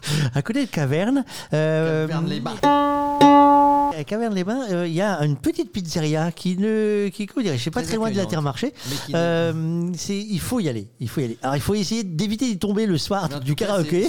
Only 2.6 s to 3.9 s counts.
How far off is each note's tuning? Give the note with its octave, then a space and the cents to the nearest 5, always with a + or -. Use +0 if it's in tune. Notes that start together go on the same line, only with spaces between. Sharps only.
D4 -35
D4 -45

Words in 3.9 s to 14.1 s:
à Caverne-les-Bains, euh, il y a une petite pizzeria qui ne, qui, comment dire, je sais pas Très très loin de l'Intermarché. Euh, c'est, il faut y aller, il faut y aller. Alors il faut essayer d'éviter d'y tomber le soir en du karaoké.